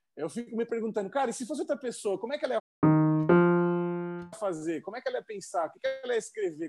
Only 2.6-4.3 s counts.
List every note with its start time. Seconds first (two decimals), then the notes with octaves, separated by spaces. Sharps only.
2.83 D#3
3.29 F3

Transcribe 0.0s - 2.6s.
eu fico me perguntando, cara, e se fosse outra pessoa, como é que ela ia